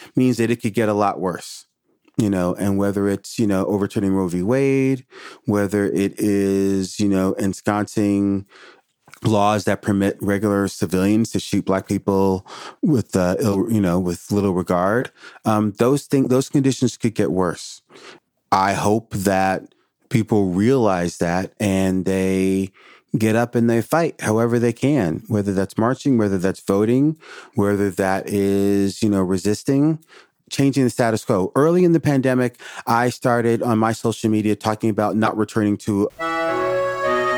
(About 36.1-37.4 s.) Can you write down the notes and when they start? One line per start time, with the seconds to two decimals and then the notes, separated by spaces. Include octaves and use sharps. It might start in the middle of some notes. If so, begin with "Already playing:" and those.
36.20 E3 E5
36.48 B2 C#5
37.03 B2 D#5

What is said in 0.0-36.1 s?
means that it could get a lot worse. You know, and whether it's, you know, overturning Roe v. Wade, whether it is, you know, ensconcing laws that permit regular civilians to shoot black people with uh, ill, you know with little regard um, those things those conditions could get worse. I hope that people realize that and they get up and they fight however they can whether that's marching whether that's voting whether that is you know resisting changing the status quo. Early in the pandemic, I started on my social media talking about not returning to